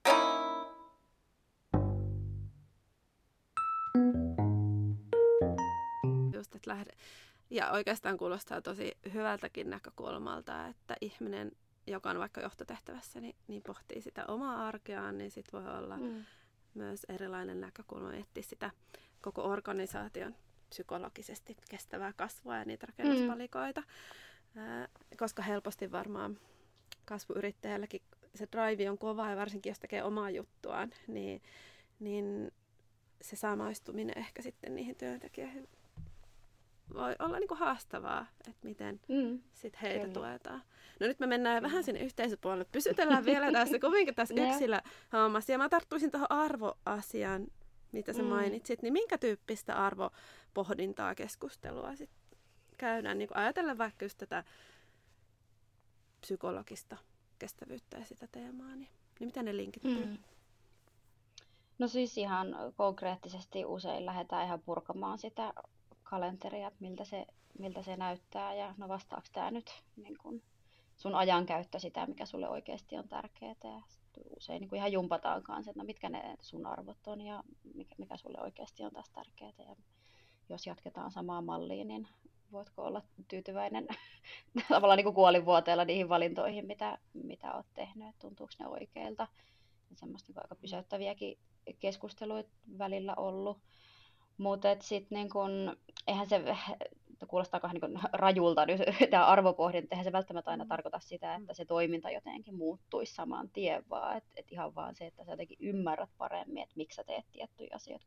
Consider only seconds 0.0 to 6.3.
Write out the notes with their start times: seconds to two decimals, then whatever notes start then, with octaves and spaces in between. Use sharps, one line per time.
0.05 A#3 C#4 D#4 E4
1.74 G1
3.57 E6
3.95 B3
4.14 E2
4.38 G#2
5.13 A#4
5.41 F2
5.58 A#5
6.04 C3